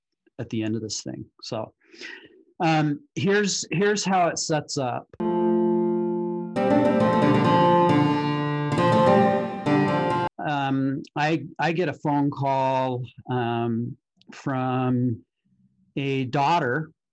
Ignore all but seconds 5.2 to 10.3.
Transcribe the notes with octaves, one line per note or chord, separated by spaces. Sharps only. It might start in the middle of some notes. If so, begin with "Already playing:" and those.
Already playing: F3 A3
G3 C4
A3 D4
G3 C4
F3 A3
A3
D3 G3
D3
F3
D3
D3
F3
F3 A3
G3 C4
D3 G3
F3
F3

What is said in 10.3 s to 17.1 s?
Um, I I get a phone call um, from a daughter,